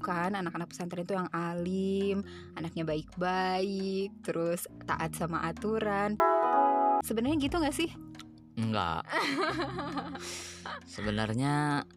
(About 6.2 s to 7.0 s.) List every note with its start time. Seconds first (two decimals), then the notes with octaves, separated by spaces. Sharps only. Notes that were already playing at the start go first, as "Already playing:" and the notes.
Already playing: E4 F#4 G#4
6.43 B3
6.53 C#4